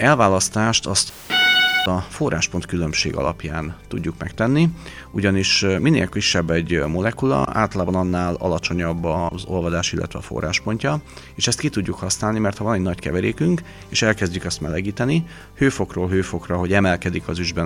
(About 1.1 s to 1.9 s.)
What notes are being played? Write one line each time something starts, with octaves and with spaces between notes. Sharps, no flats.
F#5